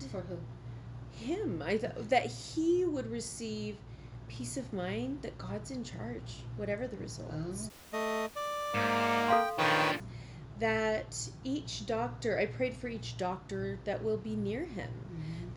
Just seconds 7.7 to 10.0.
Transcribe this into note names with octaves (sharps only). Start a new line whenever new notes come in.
A3 D#5
D5
G#2 A#3
A4 F5 G5 C6
D#3 F3 D4 B4 C#5 G5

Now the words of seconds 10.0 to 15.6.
Oh. That each doctor, I prayed for each doctor that will be near him, Mhm.